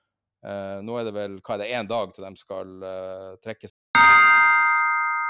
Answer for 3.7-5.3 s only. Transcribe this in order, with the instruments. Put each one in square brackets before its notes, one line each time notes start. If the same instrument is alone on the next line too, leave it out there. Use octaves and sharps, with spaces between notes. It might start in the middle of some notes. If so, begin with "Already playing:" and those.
[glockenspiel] A#5 D#6 F6 G6 C7 C#7